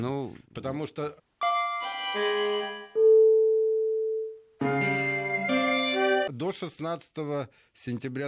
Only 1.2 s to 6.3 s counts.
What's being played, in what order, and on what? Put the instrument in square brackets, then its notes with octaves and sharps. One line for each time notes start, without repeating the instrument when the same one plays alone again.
[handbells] F5 D6
[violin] G5 B5
[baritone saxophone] G#3
[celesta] A4
[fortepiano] C#3 [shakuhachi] F5
[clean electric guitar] G3
[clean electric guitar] C4 [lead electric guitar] D5
[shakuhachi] G4